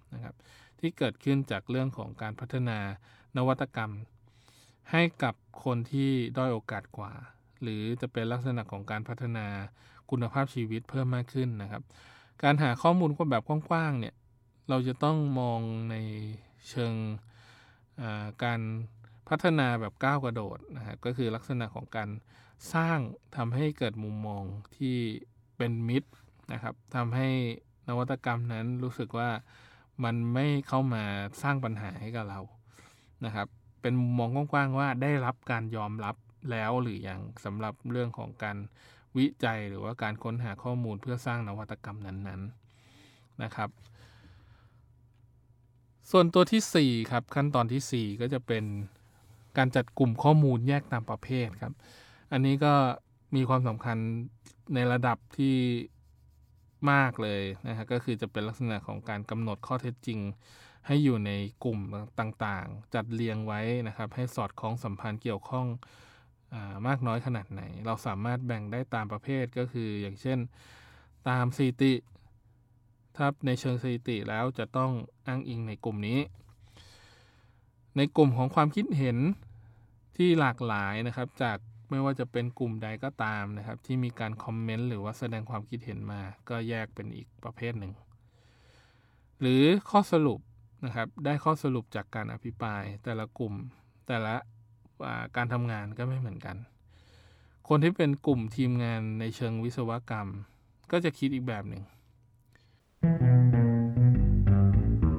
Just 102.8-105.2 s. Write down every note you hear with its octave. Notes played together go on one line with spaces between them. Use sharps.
E3
B2
A#2
B2
G1
G2
A1
D#2